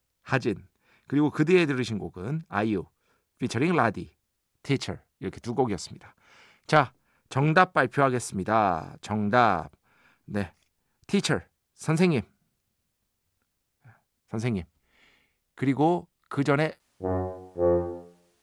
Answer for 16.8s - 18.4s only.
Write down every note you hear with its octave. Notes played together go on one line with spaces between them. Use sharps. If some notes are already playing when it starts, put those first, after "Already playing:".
F#2
F2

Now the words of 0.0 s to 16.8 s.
하진. 그리고 그 뒤에 들으신 곡은 아이유, featuring 라디, Teacher 이렇게 두 곡이었습니다. 자, 정답 발표하겠습니다. 정답. 네, Teacher, 선생님. 선생님. 그리고 그 전에